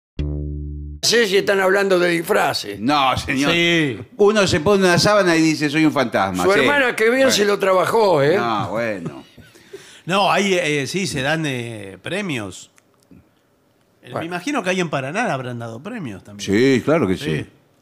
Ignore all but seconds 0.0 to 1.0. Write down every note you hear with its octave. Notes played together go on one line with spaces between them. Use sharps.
D2